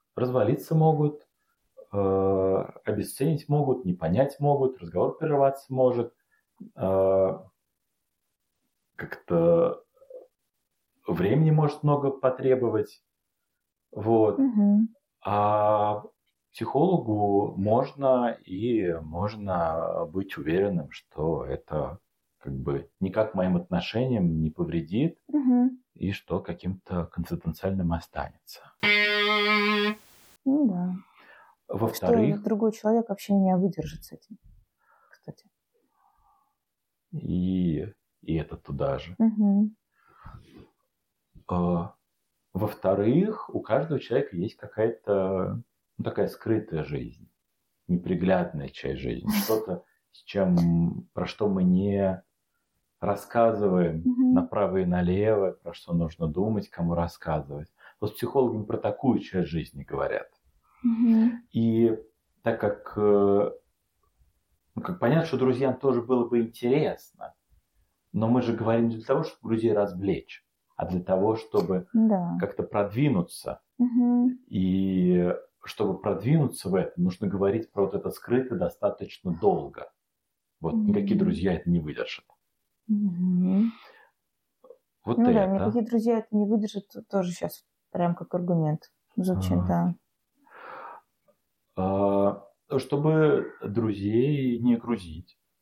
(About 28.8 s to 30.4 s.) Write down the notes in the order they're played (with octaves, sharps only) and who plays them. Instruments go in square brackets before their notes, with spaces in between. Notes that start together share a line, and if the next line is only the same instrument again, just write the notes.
[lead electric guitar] G#3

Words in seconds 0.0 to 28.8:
Развалиться могут, обесценить могут, не понять могут, разговор прерываться может. Как-то времени может много потребовать. Вот. Мгм. А психологу можно и можно быть уверенным, что это как бы никак моим отношениям не повредит Мгм. и что каким-то конфиденциальным останется.